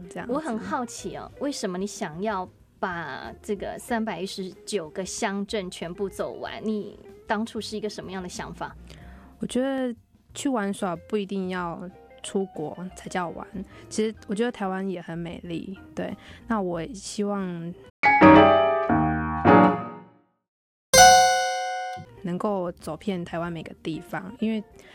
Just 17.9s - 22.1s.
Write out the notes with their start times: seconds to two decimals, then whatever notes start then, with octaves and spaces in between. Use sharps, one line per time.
18.03 G#5 B6 C#7
18.21 F#2 D#3 G3 C#5 D#6 D7
18.35 G4 G#4 D5 E5
18.89 D#2
19.45 A#2 E3 F#3 D4 G#4
20.94 C5 F#5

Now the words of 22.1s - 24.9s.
能够走遍台湾每个地方，因为